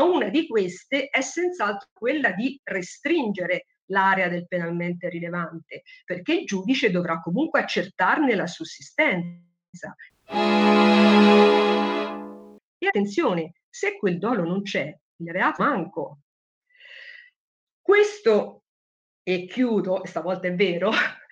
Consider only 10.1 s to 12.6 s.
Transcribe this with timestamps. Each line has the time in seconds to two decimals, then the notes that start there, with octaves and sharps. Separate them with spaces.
10.33 G#3 D4 F4 G#4 B4 E5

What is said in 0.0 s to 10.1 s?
una di queste è senz'altro quella di restringere l'area del penalmente rilevante, perché il giudice dovrà comunque accertarne la sussistenza.